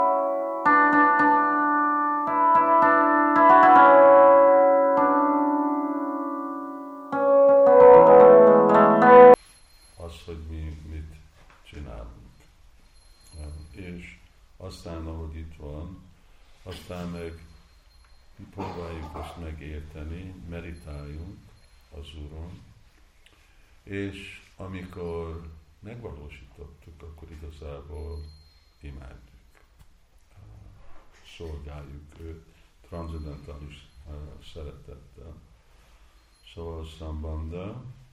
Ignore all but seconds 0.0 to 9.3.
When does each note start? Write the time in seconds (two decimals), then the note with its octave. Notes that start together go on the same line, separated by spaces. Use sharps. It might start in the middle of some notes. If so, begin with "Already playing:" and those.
Already playing: C#4 E4 F#4
0.65 D4
0.92 D4
1.19 D4
2.27 E4
2.55 E4
2.82 D4
3.36 E4
3.49 F#4
3.63 E4
3.75 C#4
4.97 D4
7.12 C#4
7.49 C#4
7.66 B3
7.80 F#3
7.94 E3
8.07 G#3
8.20 A3
8.47 G#3
8.69 G#3
8.74 A3
9.02 B3